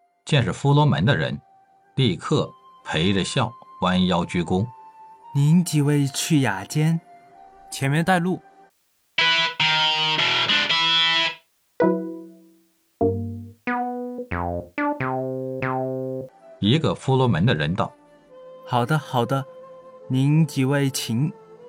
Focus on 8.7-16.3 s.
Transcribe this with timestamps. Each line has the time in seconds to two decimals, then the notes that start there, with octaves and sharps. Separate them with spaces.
9.19 E4 B4
9.60 D#3
10.19 E2 B2
10.49 G#3 D4
10.70 B4 E5
11.80 F#3 E4 B4
13.01 G2 A#3
13.67 B3
14.31 F2
14.78 D4
15.00 C3
15.62 C3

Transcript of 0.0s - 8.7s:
见是弗罗门的人，立刻陪着笑，弯腰鞠躬。您几位去雅间，前面带路。